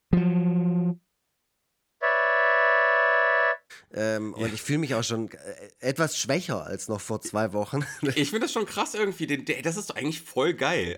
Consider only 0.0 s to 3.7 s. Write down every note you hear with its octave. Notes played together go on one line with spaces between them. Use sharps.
F3 F#3
B4 C#5 D5 E5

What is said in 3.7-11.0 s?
Ähm, Und ich fühle mich auch schon äh, etwas schwächer als noch vor zwei Wochen. Ich finde das schon krass irgendwie. Das ist doch eigentlich voll geil.